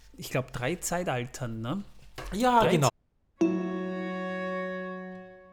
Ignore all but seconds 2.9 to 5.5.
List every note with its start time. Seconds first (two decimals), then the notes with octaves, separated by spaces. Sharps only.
3.41 F#3 E4 F#4 C#5